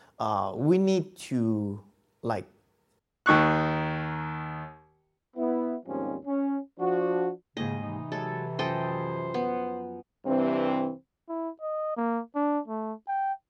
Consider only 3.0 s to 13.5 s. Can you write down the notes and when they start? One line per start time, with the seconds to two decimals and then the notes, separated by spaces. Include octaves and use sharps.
3.26 D#2 D#3 C#6 F#6
5.36 B3 E4
5.86 D#2 G#2 F3 G3 C4 C#4
6.25 C#4
6.79 F3 D4 F#4
7.57 D#2 G#2 C#3 D#5
7.83 C3 E3 D#4
8.12 F#3 G#3 A4
8.59 F#2 F3 A4 C5 D#5 G5
9.34 B3
10.26 G2 C3 E3 C4
11.29 E4
11.62 D#5
11.97 A#3
12.35 D4
12.68 A3
13.08 G5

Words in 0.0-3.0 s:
uh, we need to like